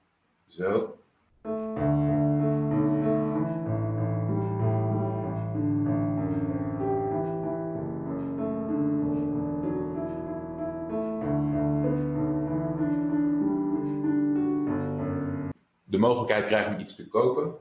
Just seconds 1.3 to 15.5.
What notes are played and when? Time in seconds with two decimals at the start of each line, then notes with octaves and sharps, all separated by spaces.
1.45 A3
1.76 D2
2.08 D2
2.40 A3
2.71 B1
3.02 A3
3.34 E3
3.66 A1
3.98 A1
4.29 G3
4.59 A2
4.91 G3
5.23 A1
5.54 D3
5.86 A1
6.17 F#2
6.49 C4
6.80 G4
7.12 E3
7.43 E3
7.75 F#1
8.06 F#2
8.38 A3
8.69 D3
9.00 E1
9.32 E1
9.63 F#3
9.95 E4
10.26 E4
10.58 E4
10.89 A3
11.21 D2
11.53 D2
11.84 B3
12.15 B1
12.47 E3
12.78 D4
13.09 D4
13.41 G3
13.73 D3
14.04 D4
14.36 F#4
14.67 G1
14.98 F#2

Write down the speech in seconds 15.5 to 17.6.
de mogelijkheid krijgen om iets te kopen.